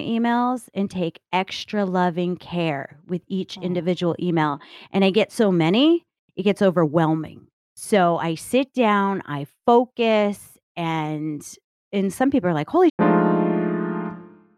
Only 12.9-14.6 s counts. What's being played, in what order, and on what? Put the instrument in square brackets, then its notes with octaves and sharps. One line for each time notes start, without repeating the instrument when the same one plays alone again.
[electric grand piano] F3 G#3 A3 D4 D#4 F4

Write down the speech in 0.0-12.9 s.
emails and take extra loving care with each mm-hmm. individual email. And I get so many, it gets overwhelming. So I sit down, I focus, and and some people are like, "Holy